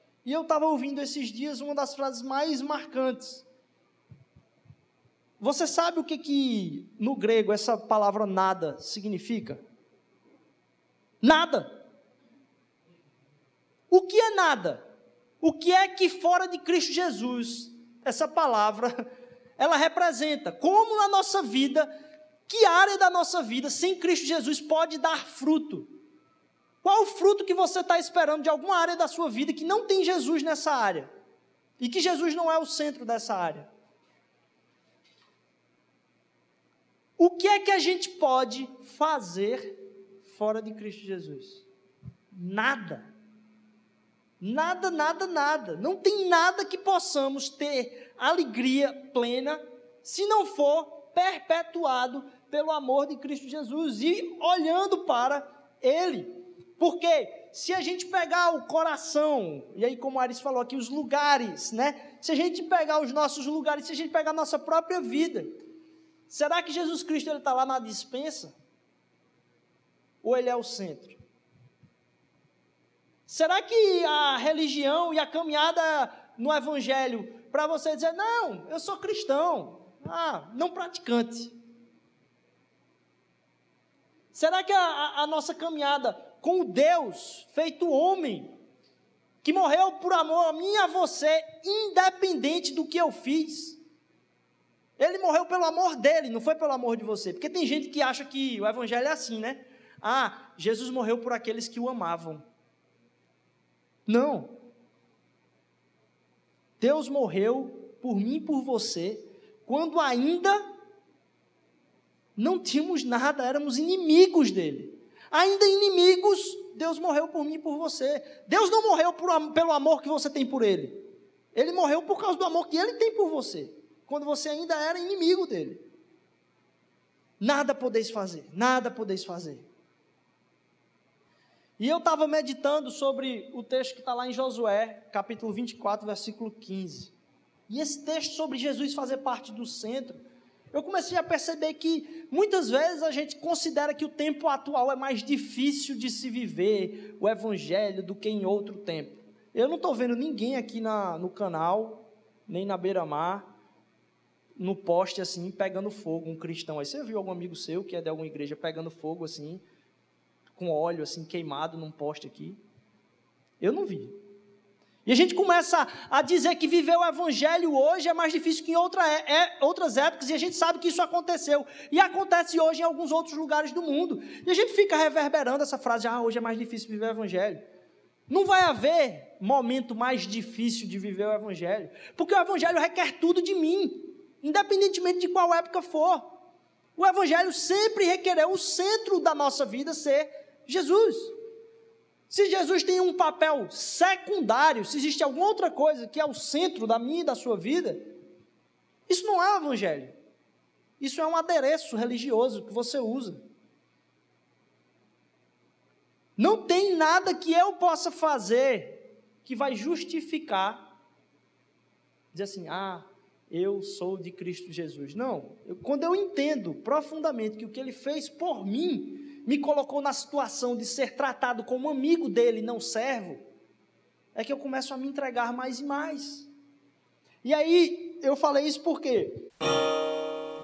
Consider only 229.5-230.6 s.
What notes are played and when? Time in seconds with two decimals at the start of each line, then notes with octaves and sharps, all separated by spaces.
229.61 D#3 C#4 F4 D#5